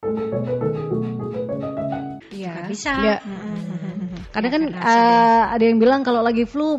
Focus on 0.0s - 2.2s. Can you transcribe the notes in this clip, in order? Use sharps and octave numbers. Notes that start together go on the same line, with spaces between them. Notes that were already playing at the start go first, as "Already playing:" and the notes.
A2 G#3 A4
A4
B2 G#3 C#5
B4
D#3 G#3 A4
G#4
B2 F#3 A3 F#4
A2 G#3 G#4
B4
C#3 G#3 C#5
D#5
C#3 G#3 E5
F#5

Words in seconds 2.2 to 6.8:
juga bisa. Ya. Kadang kan eh, ada yang bilang kalau lagi flu